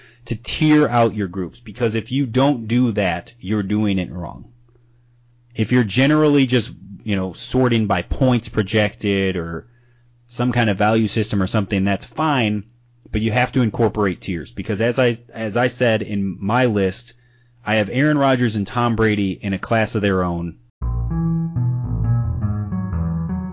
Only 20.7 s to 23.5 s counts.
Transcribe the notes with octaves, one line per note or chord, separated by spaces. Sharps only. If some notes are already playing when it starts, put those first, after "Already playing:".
A#1
E3
B2
A1
A#2
E1
G#2
F#3
E2
F#3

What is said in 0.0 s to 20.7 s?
to tier out your groups. Because if you don't do that, you're doing it wrong. If you're generally just, you know, sorting by points projected or some kind of value system or something, that's fine, but you have to incorporate tiers. Because as I, as I said in my list, I have Aaron Rodgers and Tom Brady in a class of their own.